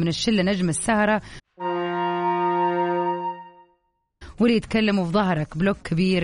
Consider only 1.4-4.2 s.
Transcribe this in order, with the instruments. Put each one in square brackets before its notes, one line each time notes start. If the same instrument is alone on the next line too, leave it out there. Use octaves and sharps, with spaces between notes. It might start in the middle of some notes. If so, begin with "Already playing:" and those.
[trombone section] F3 [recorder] A#5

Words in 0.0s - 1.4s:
من الشلة نجم السهرة